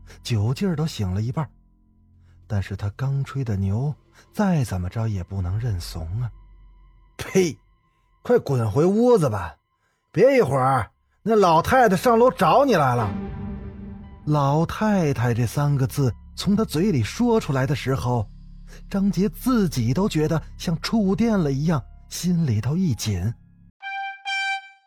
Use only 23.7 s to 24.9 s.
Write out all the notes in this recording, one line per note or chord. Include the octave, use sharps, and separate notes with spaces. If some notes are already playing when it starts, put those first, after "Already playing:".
G5
G5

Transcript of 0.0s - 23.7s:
酒劲儿都醒了一半。但是他刚吹的牛，再怎么着也不能认怂啊！呸！快滚回屋子吧，别一会儿。那老太太上楼找你来了。老太太这三个字从他嘴里说出来的时候，张杰自己都觉得像触电了一样，心里头一紧。